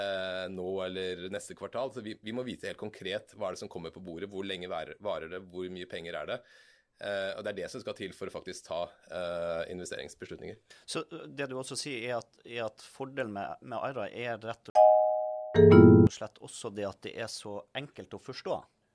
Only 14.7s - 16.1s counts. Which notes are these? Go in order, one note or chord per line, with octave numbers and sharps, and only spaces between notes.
D#5 F#5 G#5
G2 E3 A#3 G#4 A4
A#2 G3 A#3 B3 E4 F4